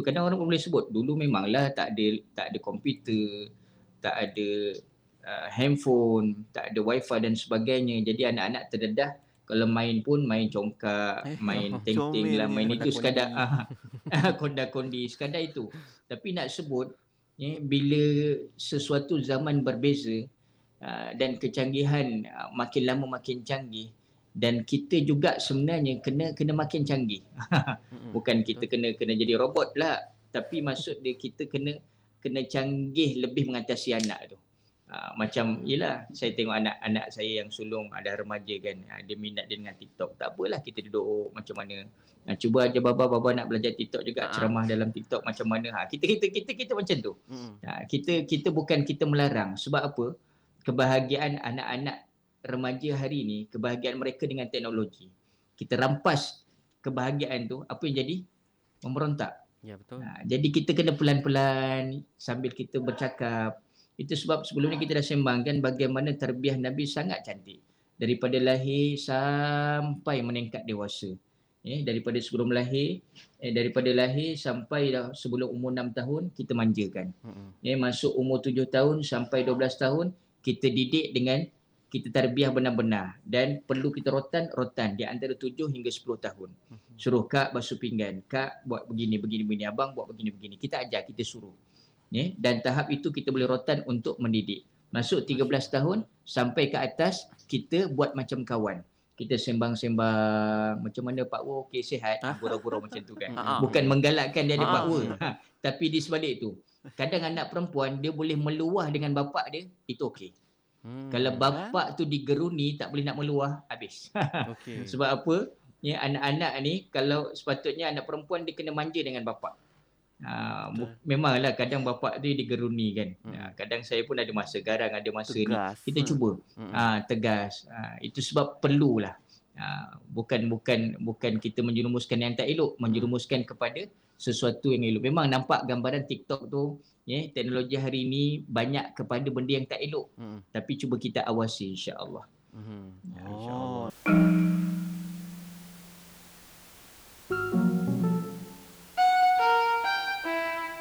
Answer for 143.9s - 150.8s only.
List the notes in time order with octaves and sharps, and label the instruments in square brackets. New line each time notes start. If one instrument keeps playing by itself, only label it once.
[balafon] F3 G3 D#4
[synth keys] G#1 F#4 E6 F6
F3 F#3 A#3 F#4
B2 G3 C#4
F3 A4
[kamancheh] F#5
A#4
G5
E4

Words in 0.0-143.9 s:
Kadang orang pun boleh sebut dulu memanglah tak ada tak ada komputer, tak ada uh, handphone, tak ada wifi dan sebagainya. Jadi anak-anak terdedah kalau main pun main congkak, Eh, main ting-ting lah, main itu sekadar ah, konda-kondi, sekadar itu. Tapi nak sebut ya, bila sesuatu zaman berbeza uh, dan kecanggihan uh, makin lama makin canggih dan kita juga sebenarnya kena kena makin canggih. Bukan kita kena kena jadi robot lah, tapi maksud dia kita kena kena canggih lebih mengatasi anak tu. Uh, macam yelah saya tengok anak-anak saya yang sulung ada remaja kan uh, dia minat dia dengan TikTok tak apalah kita duduk macam mana uh, cuba aja baba baba nak belajar TikTok juga Ah. ceramah dalam TikTok macam mana ha kita kita kita kita macam tu Mm-mm. Ha, kita kita bukan kita melarang sebab apa? Kebahagiaan anak-anak remaja hari ini, kebahagiaan mereka dengan teknologi. Kita rampas kebahagiaan tu, apa yang jadi? Memberontak. Ya betul. Ha, jadi kita kena pelan-pelan sambil kita bercakap. Itu sebab sebelum ni kita dah sembangkan bagaimana terbiah Nabi sangat cantik. Daripada lahir sampai meningkat dewasa. Eh, daripada sebelum lahir, eh, daripada lahir sampai dah sebelum umur 6 tahun, kita manjakan ya, masuk umur 7 tahun sampai 12 tahun kita didik dengan kita tarbiyah benar-benar dan perlu kita rotan rotan di antara 7 hingga 10 tahun. Suruh kak basuh pinggan, kak buat begini begini begini, abang buat begini begini. Kita ajar, kita suruh. Ya, dan tahap itu kita boleh rotan untuk mendidik. Masuk 13 tahun sampai ke atas kita buat macam kawan. Kita sembang-sembang macam mana Pak Wo okey sihat, gurau-gurau macam tu kan. Ah. Bukan menggalakkan dia ada Ah. Pak Wo. Ha, tapi di sebalik tu, kadang anak perempuan dia boleh meluah dengan bapak dia, itu okey. Hmm. Kalau bapak tu digeruni tak boleh nak meluah, habis. Okey. Sebab apa? Ya anak-anak ni kalau sepatutnya anak perempuan dia kena manja dengan bapak. Mu- memanglah kadang bapak dia digeruni kan. Hmm. Ha, kadang saya pun ada masa garang, ada masa ni. Tegas. Kita cuba Hmm. ha, tegas. Ha, itu sebab perlulah. Ha, bukan bukan bukan kita menjerumuskan yang tak elok, menjerumuskan kepada sesuatu yang elok. Memang nampak gambaran TikTok tu, ya, teknologi hari ini banyak kepada benda yang tak elok. Hmm. Tapi cuba kita awasi insya-Allah. Hmm. Ya, Oh.